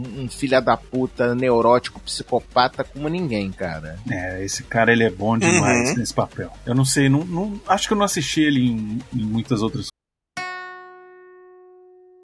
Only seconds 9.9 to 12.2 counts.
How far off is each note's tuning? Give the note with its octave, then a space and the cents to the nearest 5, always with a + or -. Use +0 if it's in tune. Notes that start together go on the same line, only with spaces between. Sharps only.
F#4 -20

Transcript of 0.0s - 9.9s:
um filho da puta neurótico, psicopata como ninguém, cara. É, esse cara ele é bom demais Uhum. nesse papel. Eu não sei, não, não- acho que eu não assisti ele em, em muitas outras